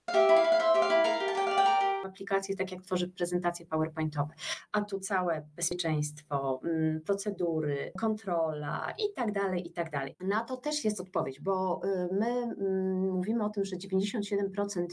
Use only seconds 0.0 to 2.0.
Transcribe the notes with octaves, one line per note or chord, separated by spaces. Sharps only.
F5
G4 E5
E4
F5
E4
F5
C5 E5
G4 E5
F5
E4
A#4 F5
G4
A5
G4 G5
D5 F5
G5
A#4
G4